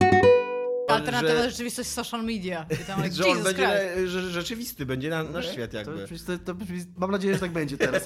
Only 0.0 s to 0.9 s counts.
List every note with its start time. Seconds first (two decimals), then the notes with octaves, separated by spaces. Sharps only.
0.01 F#4
0.12 F#4
0.23 B4